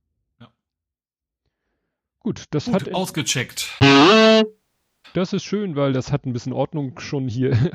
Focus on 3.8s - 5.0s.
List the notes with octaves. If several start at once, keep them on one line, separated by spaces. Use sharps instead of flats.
C#3
A3